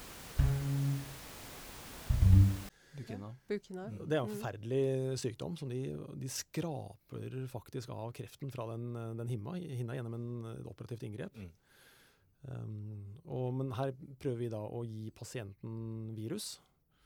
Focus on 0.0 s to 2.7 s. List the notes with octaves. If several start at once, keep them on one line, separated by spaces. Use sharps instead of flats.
C#3
B2
F#2
G2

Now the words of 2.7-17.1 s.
Bukhinna. Bukhinna. Mm. Det er en forferdelig sykdom. som de, de, skraper faktisk av kreften fra den, den himma, hinna gjennom en, et operativt inngrep. Mm. Um, og, men her prøver vi da å gi pasienten virus,